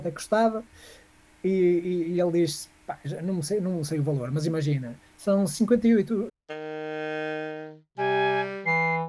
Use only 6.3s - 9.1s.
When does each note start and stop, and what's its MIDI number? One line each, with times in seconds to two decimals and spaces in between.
6.49 7.77 51
7.98 8.50 48
7.98 8.69 55
7.98 8.41 80
8.66 9.04 52
8.66 8.95 96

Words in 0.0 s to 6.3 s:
é que custava e, e, e ele disse, pá, não sei, não sei o valor, mas imagina, são 58,